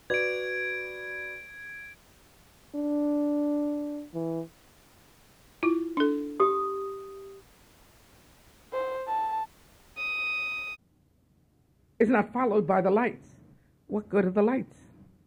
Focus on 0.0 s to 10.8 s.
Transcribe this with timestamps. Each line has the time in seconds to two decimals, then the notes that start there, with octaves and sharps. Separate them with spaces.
0.10 F#4 B4 D5 G#6 D7
2.75 D4
4.14 E3
5.63 E4 F4
5.97 D4 A4
6.40 G4 D#6
8.73 C5
9.08 A5
9.98 D#6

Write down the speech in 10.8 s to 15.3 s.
is not followed by the lights, what good are the lights?